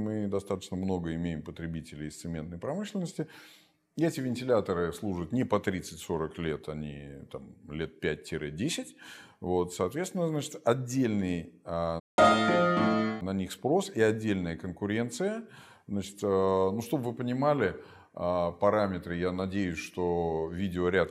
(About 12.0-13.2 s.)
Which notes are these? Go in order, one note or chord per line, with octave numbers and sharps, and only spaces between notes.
A2 D#5 F5
F3
A2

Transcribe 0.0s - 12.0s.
мы достаточно много имеем потребителей из цементной промышленности. И эти вентиляторы служат не по 30-40 лет, они там, лет 5-10. Вот, соответственно, значит, отдельный а,